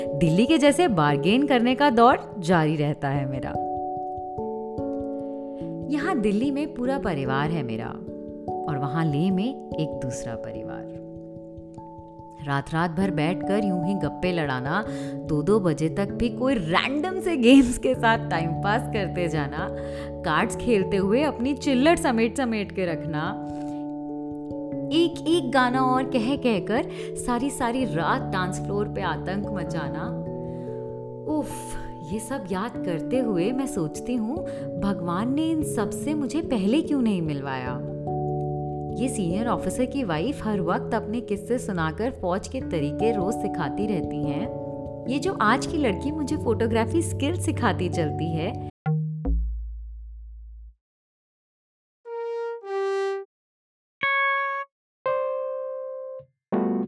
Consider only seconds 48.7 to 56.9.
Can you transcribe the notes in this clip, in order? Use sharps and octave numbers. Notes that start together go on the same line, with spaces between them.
D#3
A1
A#4
G4
C#5
C5 D5
G3 A3 B3 F4 F#4